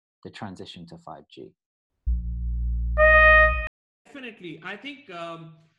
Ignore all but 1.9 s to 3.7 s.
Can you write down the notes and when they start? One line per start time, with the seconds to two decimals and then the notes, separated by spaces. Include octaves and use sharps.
2.07 A#1
2.99 D#5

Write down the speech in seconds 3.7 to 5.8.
definitely. I think um